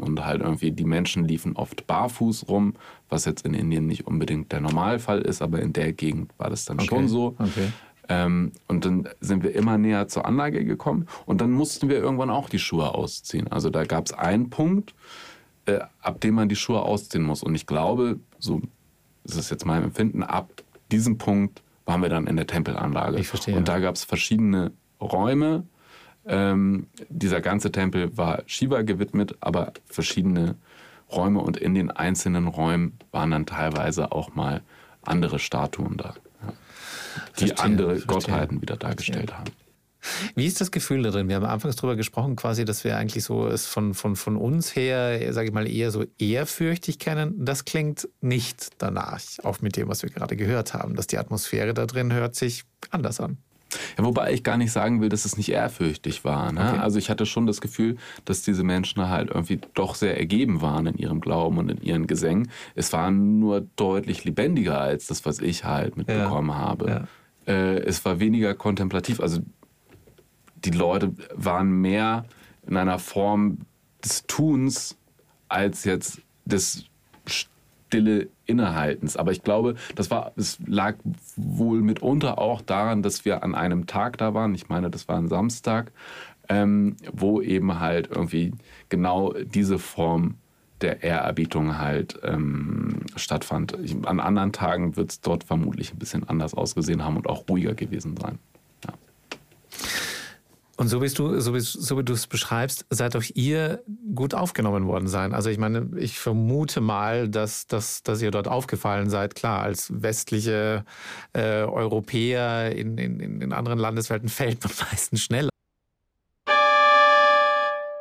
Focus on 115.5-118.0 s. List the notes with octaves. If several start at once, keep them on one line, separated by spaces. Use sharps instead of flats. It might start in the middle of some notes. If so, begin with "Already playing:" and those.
D5 G#5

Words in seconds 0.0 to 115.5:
und halt irgendwie die Menschen liefen oft barfuß rum, was jetzt in Indien nicht unbedingt der Normalfall ist, aber in der Gegend war das dann schon so. Okay. Ähm, und dann sind wir immer näher zur Anlage gekommen und dann mussten wir irgendwann auch die Schuhe ausziehen. Also da gab es einen Punkt, äh, ab dem man die Schuhe ausziehen muss. Und ich glaube, so ist es jetzt mein Empfinden, ab diesem Punkt waren wir dann in der Tempelanlage. Ich verstehe. Und da gab es verschiedene Räume. Ähm, dieser ganze Tempel war Shiva gewidmet, aber verschiedene Räume und in den einzelnen Räumen waren dann teilweise auch mal andere Statuen da, die Verstehe, andere verstehe. Gottheiten wieder dargestellt haben. Wie ist das Gefühl da drin? Wir haben anfangs drüber gesprochen, quasi, dass wir eigentlich so es von, von, von uns her, sage ich mal, eher so ehrfürchtig kennen. Das klingt nicht danach, auch mit dem, was wir gerade gehört haben, dass die Atmosphäre da drin hört sich anders an. Ja, wobei ich gar nicht sagen will, dass es nicht ehrfürchtig war. Ne? Okay. Also ich hatte schon das Gefühl, dass diese Menschen halt irgendwie doch sehr ergeben waren in ihrem Glauben und in ihren Gesängen. Es war nur deutlich lebendiger als das, was ich halt mitbekommen habe. Äh, es war weniger kontemplativ. Also die Leute waren mehr in einer Form des Tuns als jetzt des stille Innehaltens. Aber ich glaube, das war, es lag wohl mitunter auch daran, dass wir an einem Tag da waren. Ich meine, das war ein Samstag, ähm, wo eben halt irgendwie genau diese Form der Ehrerbietung halt ähm, stattfand. Ich, an anderen Tagen wird es dort vermutlich ein bisschen anders ausgesehen haben und auch ruhiger gewesen sein. Ja. Und so bist du, so, bist, so wie du es beschreibst, seid auch ihr gut aufgenommen worden sein. Also ich meine, ich vermute mal, dass, dass, dass ihr dort aufgefallen seid. Klar, als westliche äh, Europäer in, in, in anderen Landeswelten fällt man meistens schnell